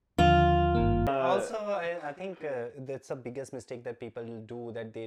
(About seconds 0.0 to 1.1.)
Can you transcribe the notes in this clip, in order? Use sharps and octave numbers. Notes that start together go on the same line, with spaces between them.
D#2 D3 F3 F4
G#1 G2 D#3 A#3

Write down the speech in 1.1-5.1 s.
Uh, also, I, I think uh, that's the biggest mistake that people do that they